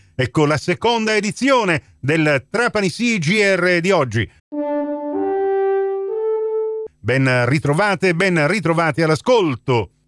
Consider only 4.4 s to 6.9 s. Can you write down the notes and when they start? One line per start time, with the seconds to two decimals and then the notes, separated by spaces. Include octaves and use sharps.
4.53 D4
4.84 D4
5.14 G4
6.09 A4
6.40 A4